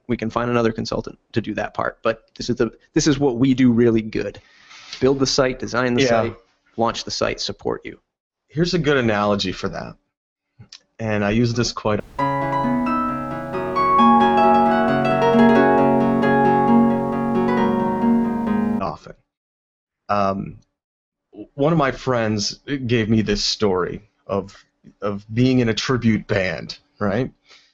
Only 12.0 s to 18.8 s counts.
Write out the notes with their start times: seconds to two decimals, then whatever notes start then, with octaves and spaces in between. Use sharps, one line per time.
12.18 C#3 B5
12.41 E3
12.52 B5
12.64 B3
12.86 D#4 E6
13.08 C#3
13.31 E3
13.53 F#2 D#6
13.75 E3 C#6
13.98 A#3 G#5
14.20 F#2 G#5
14.37 E5
14.43 F#2
14.54 E5
14.65 E3
14.71 F#5
14.88 C#3 F#5
15.05 E5
15.10 F#3
15.22 A#4
15.33 A#3
15.39 G#4
15.49 G#4
15.55 C#4 F#4
15.78 C#3
16.00 F#3
16.22 C#3 G#4
16.45 F#3
16.67 A#3
16.90 C#4
17.12 C#3
17.35 F#3
17.48 B4
17.57 G#2 A#4
17.79 D#3
18.01 A#3
18.24 G#2
18.47 G#2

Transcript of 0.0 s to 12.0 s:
We can find another consultant to do that part. But this is the this is what we do really good. Build the site, design the Yeah. site, launch the site, support you. here's a good analogy for that, and I use this quite